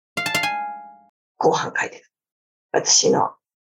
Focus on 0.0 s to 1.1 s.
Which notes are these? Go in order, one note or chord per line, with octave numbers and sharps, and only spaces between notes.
F5
A5
F5
G#5